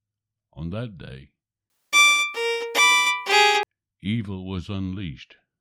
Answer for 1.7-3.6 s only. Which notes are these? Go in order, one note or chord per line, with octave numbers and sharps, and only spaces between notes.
D6
A#4
B5 D6
G4 G#4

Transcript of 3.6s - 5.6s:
evil was unleashed